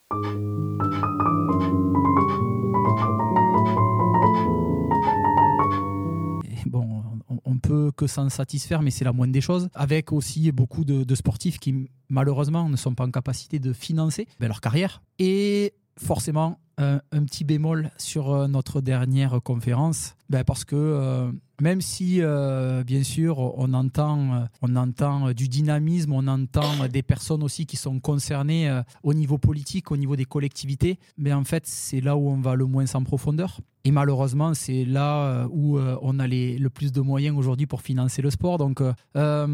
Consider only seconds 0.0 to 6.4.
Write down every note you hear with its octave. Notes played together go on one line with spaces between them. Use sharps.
G#2 D6
G#2
D#3
G2 E6
G2 D#6
D#6
E3 D6
F#2 C6
F#2
C#3 B5
C6
G3 C#6
A#2
G3
B5
A2 C6
D6
A2
A#5
F#3
A#5
A2 B5
A2 C6
F3 B5
A#5
A3 B5
E2
C#3
G#3 A#5
A5
G2
A#5
D3 A#5
A5
G2 C#6
G2
E3